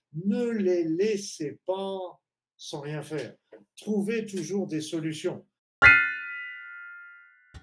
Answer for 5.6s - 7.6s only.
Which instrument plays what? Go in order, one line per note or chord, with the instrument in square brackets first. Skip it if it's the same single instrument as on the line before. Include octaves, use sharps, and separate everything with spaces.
[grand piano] F6 F#6 A6 B6 C7 D#7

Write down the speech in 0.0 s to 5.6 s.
Ne les laissez pas sans rien faire. Trouvez toujours des solutions.